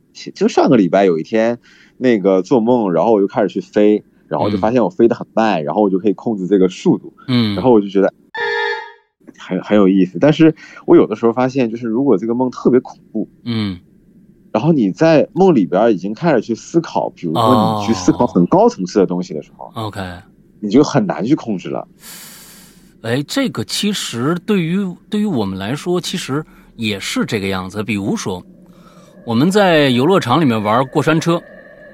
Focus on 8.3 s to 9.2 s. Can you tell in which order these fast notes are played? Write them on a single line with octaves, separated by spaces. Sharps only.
A5 A#4 G#4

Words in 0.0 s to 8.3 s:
就上个礼拜有一天，那个做梦，然后我就开始去飞，然后就发现我飞得很慢，然后我就可以控制这个速度，嗯，然后我就觉得